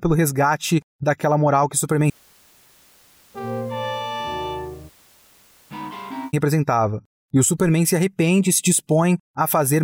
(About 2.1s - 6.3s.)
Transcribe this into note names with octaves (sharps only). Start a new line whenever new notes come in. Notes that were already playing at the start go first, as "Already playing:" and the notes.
A#2 A3 A#3 G4 C5
D5 A5
D#2 C3 D#3 F#4
D2 G#3 B3 D#4 B5
G3 G#4 F5 A5 B5 C6
C4 C#4 E4 A#5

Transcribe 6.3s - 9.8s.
representava. E o Superman se arrepende e se dispõe a fazer